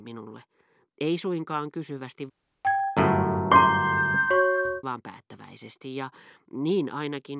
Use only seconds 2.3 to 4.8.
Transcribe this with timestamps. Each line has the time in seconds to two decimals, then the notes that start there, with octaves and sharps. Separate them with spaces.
2.65 G5 G#6
2.97 G1 F#2 A2 A#5
3.52 A#5 C6 D6 G6
4.30 F#4 C#5 C#6